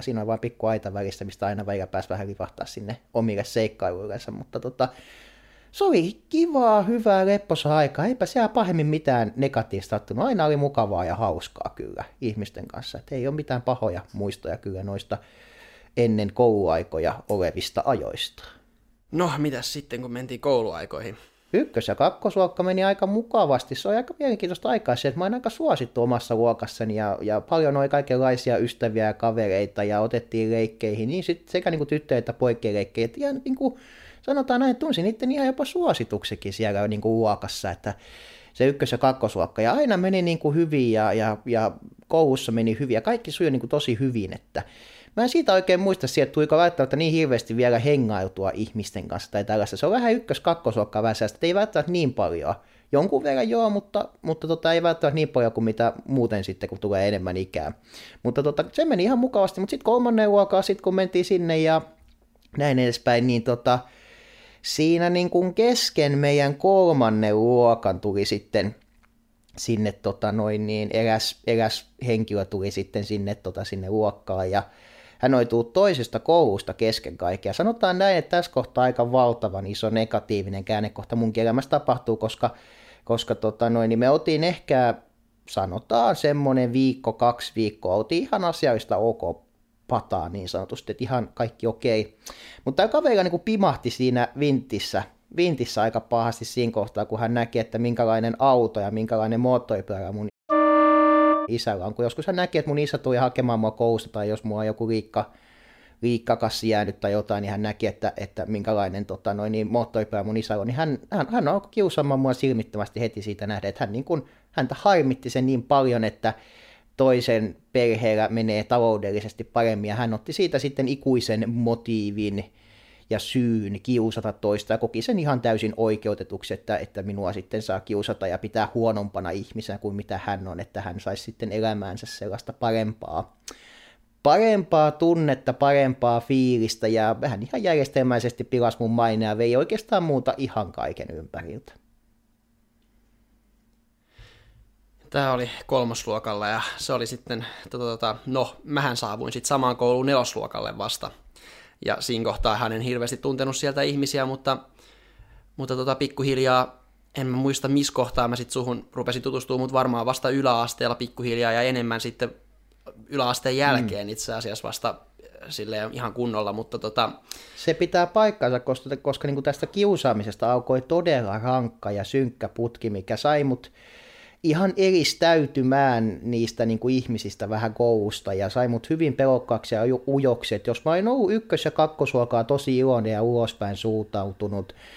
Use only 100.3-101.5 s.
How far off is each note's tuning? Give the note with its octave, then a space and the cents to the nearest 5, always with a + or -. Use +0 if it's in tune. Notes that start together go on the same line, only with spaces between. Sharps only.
D#4 +0 D5 +5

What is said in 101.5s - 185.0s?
isällä on. Kun joskus hän näki, että mun isä tuli hakemaan mua koulusta tai jos mulla on joku liikka, liikkakassi jäänyt tai jotain, niin hän näki, että, että minkälainen tota, noin, niin moottoripää mun isä on, niin hän, hän, hän alkoi kiusaamaan mua silmittömästi heti siitä nähdä, että hän niin kuin, häntä harmitti sen niin paljon, että toisen perheellä menee taloudellisesti paremmin, ja hän otti siitä sitten ikuisen motiivin ja syyn kiusata toista, ja koki sen ihan täysin oikeutetuksi, että, että minua sitten saa kiusata ja pitää huonompana ihmisenä kuin mitä hän on, että hän saisi sitten elämäänsä sellaista parempaa parempaa tunnetta, parempaa fiilistä ja vähän ihan järjestelmäisesti pilas mun mainea vei oikeastaan muuta ihan kaiken ympäriltä. Tämä oli kolmosluokalla ja se oli sitten, tota, no mähän saavuin sitten samaan kouluun nelosluokalle vasta. Ja siinä kohtaa hän en hirveästi tuntenut sieltä ihmisiä, mutta, mutta tota, pikkuhiljaa, en mä muista missä kohtaa mä sitten suhun rupesin tutustumaan, mutta varmaan vasta yläasteella pikkuhiljaa ja enemmän sitten yläasteen jälkeen mm. itse asiassa vasta silleen ihan kunnolla, mutta tota... Se pitää paikkansa, koska, koska niin kuin tästä kiusaamisesta alkoi todella rankka ja synkkä putki, mikä sai mut ihan eristäytymään niistä niin kuin ihmisistä vähän koulusta ja sai mut hyvin pelokkaaksi ja ujoksi. Et jos mä olin ollut ykkös- ja kakkosluokaa tosi iloinen ja ulospäin suuntautunut,